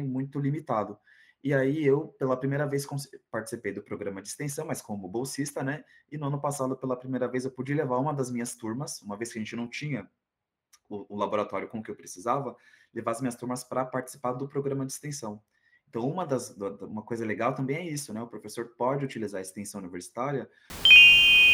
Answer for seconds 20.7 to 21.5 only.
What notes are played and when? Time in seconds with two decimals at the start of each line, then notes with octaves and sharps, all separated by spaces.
20.85 G7
20.91 D#7
20.96 F7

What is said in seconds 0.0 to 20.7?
muito limitado. E aí eu, pela primeira vez, participei do programa de extensão, mas como bolsista, né? E no ano passado, pela primeira vez, eu pude levar uma das minhas turmas, uma vez que a gente não tinha o, o laboratório com que eu precisava, levar as minhas turmas para participar do programa de extensão. Então, uma das uma coisa legal também é isso, né? O professor pode utilizar a extensão universitária